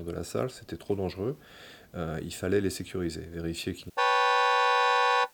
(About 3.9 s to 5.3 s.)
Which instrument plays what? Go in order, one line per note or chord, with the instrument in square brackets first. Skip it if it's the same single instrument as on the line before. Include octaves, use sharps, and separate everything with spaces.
[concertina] B4 C#5 G5 A5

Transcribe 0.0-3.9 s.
de la salle, c'était trop dangereux. Euh, il fallait les sécuriser, vérifier qu'il